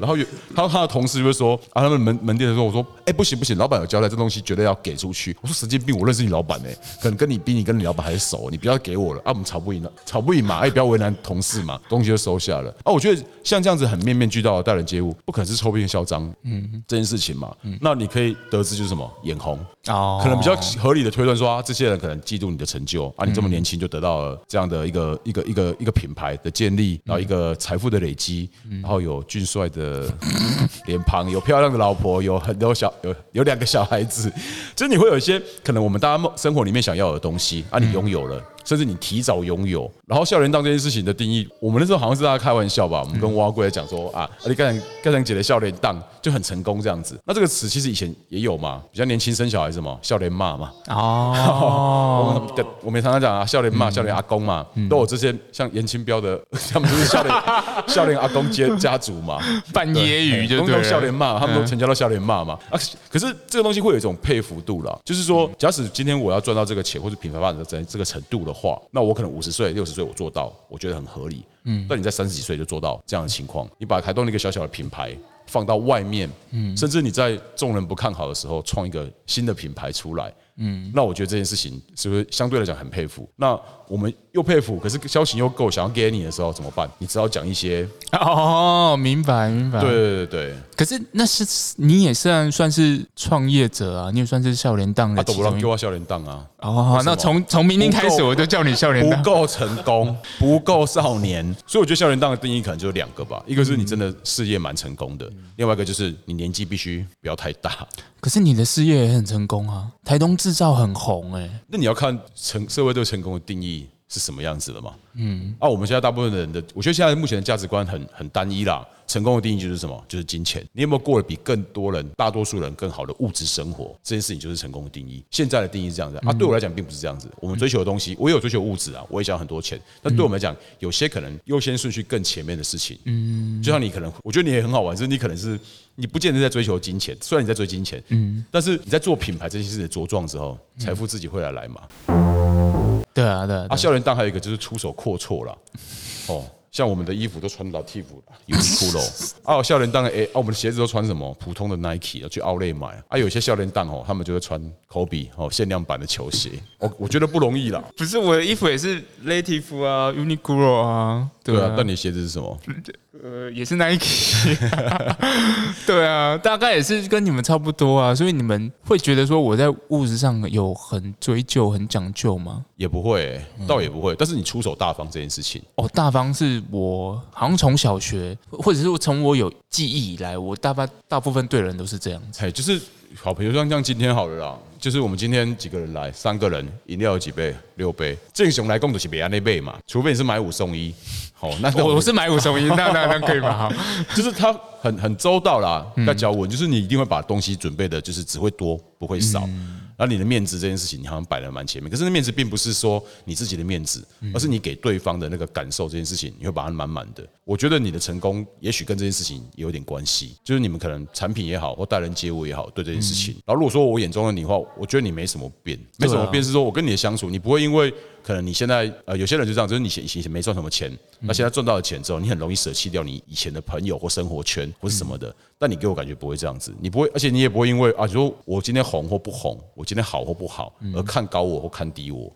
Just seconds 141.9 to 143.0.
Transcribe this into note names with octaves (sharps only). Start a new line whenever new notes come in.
F2
A1